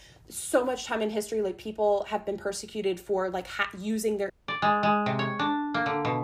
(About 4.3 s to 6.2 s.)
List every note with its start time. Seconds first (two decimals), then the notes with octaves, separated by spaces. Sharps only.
4.48 D5
4.62 G#3
4.83 G#3
5.06 C3
5.19 C#5
5.39 D4
5.74 A#3
5.86 D3
6.05 B2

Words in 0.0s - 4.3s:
So much time in history, like people have been persecuted for like ha- using their